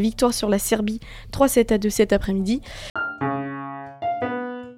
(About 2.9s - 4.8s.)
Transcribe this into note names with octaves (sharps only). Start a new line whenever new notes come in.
F6
C#3
F5
B3